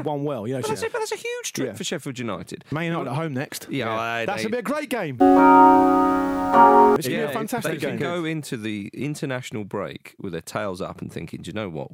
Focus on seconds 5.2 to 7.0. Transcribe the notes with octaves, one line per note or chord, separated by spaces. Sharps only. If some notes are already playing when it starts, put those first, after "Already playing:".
Already playing: C#4 F#4 G#4
F#3 D#4 A#4
C#3 F#3 A#3 C#4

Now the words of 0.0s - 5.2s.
They've won well. You know, But so- that's, a, but that's a huge trip for Sheffield United. Man United at home next. Yeah, that's they- gonna be a great game.